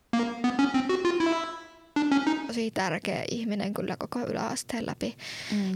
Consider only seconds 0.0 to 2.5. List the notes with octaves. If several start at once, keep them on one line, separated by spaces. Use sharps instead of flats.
A#3
B3
C#4
C4
F#4
F4
E4
D4
C#4
D#4